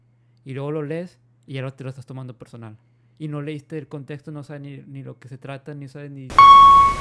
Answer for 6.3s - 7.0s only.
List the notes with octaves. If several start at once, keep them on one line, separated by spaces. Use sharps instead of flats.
C#6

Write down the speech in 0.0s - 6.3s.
Y luego lo lees y ya te lo estás tomando personal. Y no leíste el contexto, no sabes ni, lo que se trata, ni sabes ni